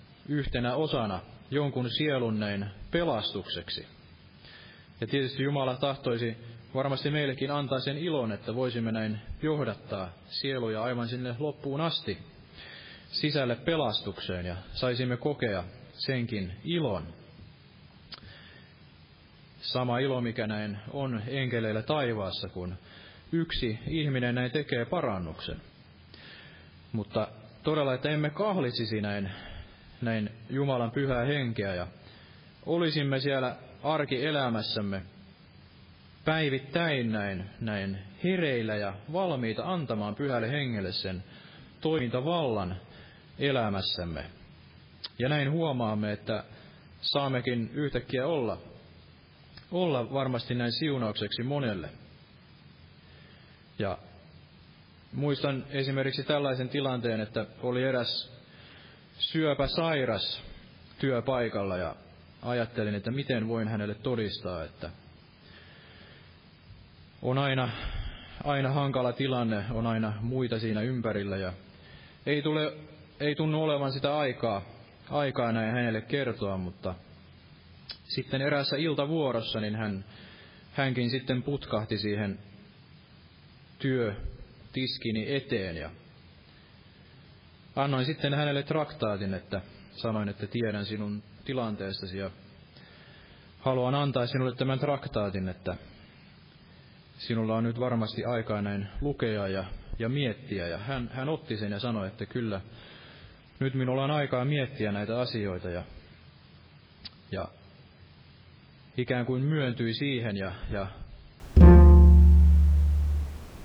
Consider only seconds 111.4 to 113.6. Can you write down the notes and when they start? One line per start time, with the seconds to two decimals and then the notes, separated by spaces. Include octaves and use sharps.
111.56 D2 F3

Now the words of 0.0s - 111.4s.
yhtenä osana jonkun sielun näin pelastukseksi. Ja tietysti Jumala tahtoisi varmasti meillekin antaa sen ilon, että voisimme näin johdattaa sieluja aivan sinne loppuun asti sisälle pelastukseen ja saisimme kokea senkin ilon. Sama ilo, mikä näin on enkeleillä taivaassa, kun yksi ihminen näin tekee parannuksen. Mutta todella, että emme kahlitsisi näin, näin Jumalan pyhää henkeä ja olisimme siellä arkielämässämme päivittäin näin, näin hereillä ja valmiita antamaan pyhälle hengelle sen toimintavallan elämässämme. Ja näin huomaamme, että saammekin yhtäkkiä olla, olla varmasti näin siunaukseksi monelle. Ja muistan esimerkiksi tällaisen tilanteen, että oli eräs syöpäsairas työpaikalla ja ajattelin, että miten voin hänelle todistaa, että on aina, aina hankala tilanne, on aina muita siinä ympärillä ja ei, tule, ei tunnu olevan sitä aikaa, aikaa näin hänelle kertoa, mutta sitten eräässä iltavuorossa niin hän, hänkin sitten putkahti siihen työ tiskini eteen ja annoin sitten hänelle traktaatin, että sanoin, että tiedän sinun tilanteestasi ja haluan antaa sinulle tämän traktaatin, että sinulla on nyt varmasti aikaa näin lukea ja, ja miettiä. Ja hän, hän otti sen ja sanoi, että kyllä, nyt minulla on aikaa miettiä näitä asioita ja, ja ikään kuin myöntyi siihen ja, ja